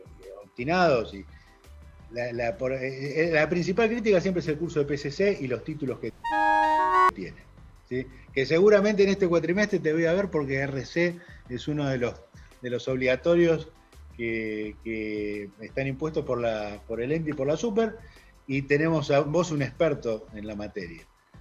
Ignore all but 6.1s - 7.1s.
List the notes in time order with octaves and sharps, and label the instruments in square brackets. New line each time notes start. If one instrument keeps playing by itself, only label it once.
[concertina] A#5
D#4 G#5
A#5
F#4
B5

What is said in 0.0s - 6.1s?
obstinados y la, eh, la, principal crítica siempre es el curso de PCC y los títulos que